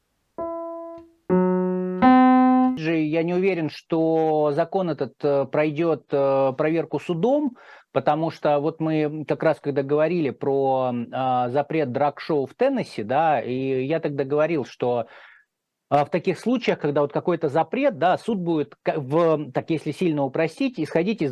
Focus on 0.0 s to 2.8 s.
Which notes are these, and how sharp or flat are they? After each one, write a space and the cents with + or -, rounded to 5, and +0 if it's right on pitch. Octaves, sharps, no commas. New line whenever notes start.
E4 +20
F#3 -15
C4 -40